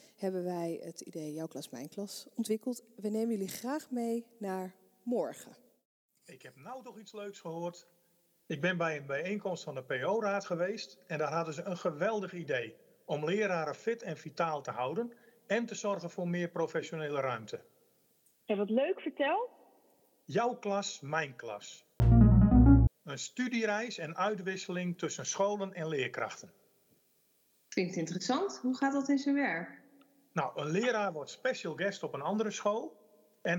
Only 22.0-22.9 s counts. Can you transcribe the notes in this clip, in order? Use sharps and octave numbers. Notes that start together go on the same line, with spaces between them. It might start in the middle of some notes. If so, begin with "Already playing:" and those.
Already playing: A#1 A#2
A#3
G#3
F#3
G#3
B1 A#2 B3
C#4